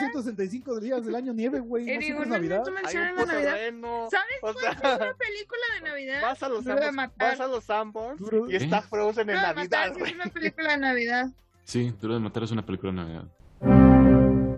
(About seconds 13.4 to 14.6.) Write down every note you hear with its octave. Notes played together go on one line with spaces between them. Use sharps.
C2 A#2 G3 C4